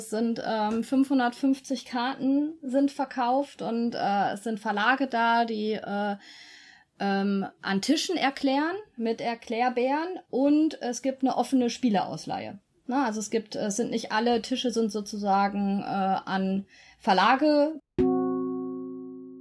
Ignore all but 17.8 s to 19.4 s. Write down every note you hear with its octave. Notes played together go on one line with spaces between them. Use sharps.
C4 F#4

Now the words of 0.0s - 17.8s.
es sind ähm, 550 Karten sind verkauft und äh, es sind Verlage da, die äh, ähm, an Tischen erklären mit Erklärbären und es gibt eine offene Spieleausleihe. Na, also es gibt, es sind nicht alle Tische sind sozusagen äh, an Verlage